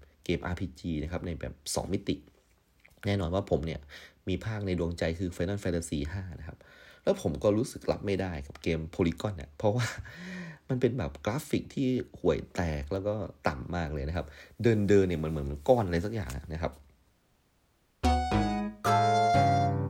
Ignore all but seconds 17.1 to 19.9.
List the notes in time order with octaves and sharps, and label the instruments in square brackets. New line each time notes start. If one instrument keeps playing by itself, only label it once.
[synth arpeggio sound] D2 B3 [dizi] F#5
[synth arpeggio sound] G#1 G#2 [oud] G#3 E4
[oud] A2 G#3 A4 [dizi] F5 [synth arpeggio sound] D6 E6 G6
[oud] E2 C#4 [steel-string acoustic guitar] G2 C#3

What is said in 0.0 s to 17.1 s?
เกม RPG นะครับในแบบ 2 มิติ แน่นอนว่าผมเนี่ย มีภาคในดวงใจคือ Final Fantasy 5 นะครับ แล้วผมก็รู้สึกรับไม่ได้กับเกมโพลีกอนเนี่ยเพราะว่ามันเป็นแบบกราฟิกที่ห่วยแตกแล้วก็ต่ำมากเลยนะครับเดินเดินเนี่ยมันเหมือนก้อนอะไรสักอย่างนะครับ